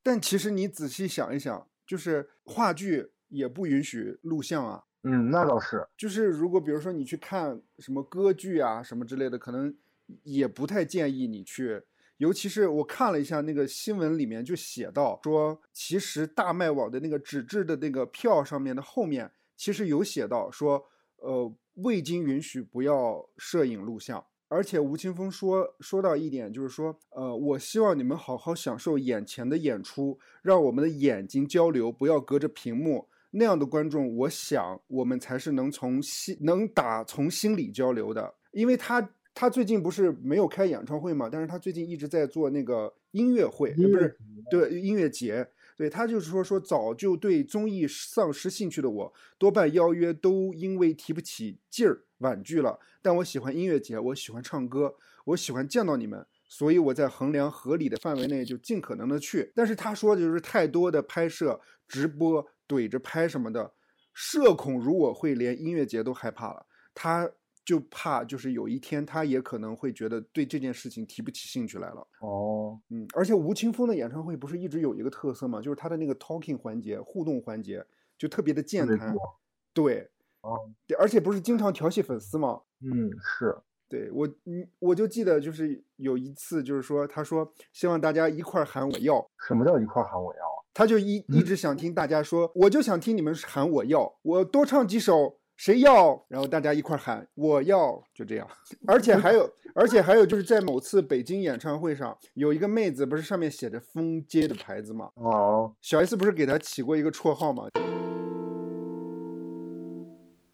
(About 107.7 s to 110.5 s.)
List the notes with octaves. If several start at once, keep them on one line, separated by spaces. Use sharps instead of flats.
F3 C4 E4 A4 A#4